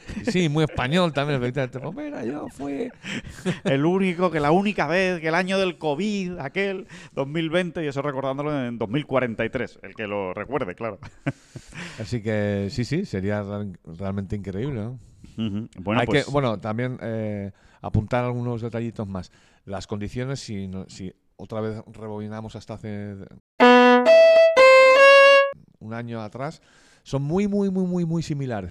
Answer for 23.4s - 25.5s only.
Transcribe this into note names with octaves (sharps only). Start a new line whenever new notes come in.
B3
E5
C5
C#5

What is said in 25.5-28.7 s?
un año atrás, son muy, muy, muy, muy, muy similares.